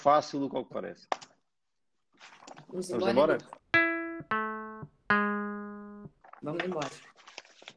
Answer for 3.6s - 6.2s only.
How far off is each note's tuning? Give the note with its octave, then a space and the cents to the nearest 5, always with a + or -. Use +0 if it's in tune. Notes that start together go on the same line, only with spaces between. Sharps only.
E4 +15
A3 -20
G#3 -15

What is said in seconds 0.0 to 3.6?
fácil do que o que parece. Vamos, vamos embora?